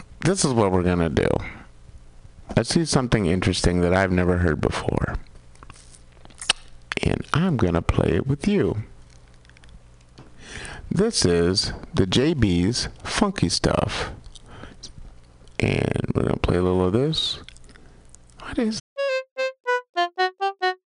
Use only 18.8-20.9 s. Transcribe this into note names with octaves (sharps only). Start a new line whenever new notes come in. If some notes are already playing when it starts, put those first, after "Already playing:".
C#5
C5
C5
B4
F4
F#4
G4
F#4